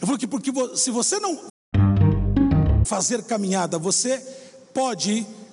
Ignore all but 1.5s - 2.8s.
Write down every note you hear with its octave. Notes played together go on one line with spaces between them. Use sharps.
G2
G2 D#3
G1
C#4
D#1 F2 D#3
C#2 G#2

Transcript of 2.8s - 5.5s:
fazer caminhada, você pode